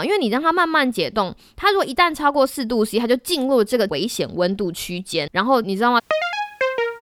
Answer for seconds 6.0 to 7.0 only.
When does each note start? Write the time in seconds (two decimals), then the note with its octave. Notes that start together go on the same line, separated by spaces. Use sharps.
6.11 D#5
6.22 F5
6.33 G#5
6.61 C5
6.78 A#4